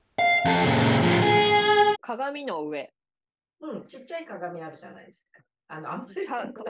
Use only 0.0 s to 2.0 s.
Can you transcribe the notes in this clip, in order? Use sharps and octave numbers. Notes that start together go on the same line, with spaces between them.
F5
F2 A4
A#2 C#3
A2 F3
G#4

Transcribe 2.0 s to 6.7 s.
鏡の上。うん、ちっちゃい鏡あるじゃないですか。あの、あんまりさ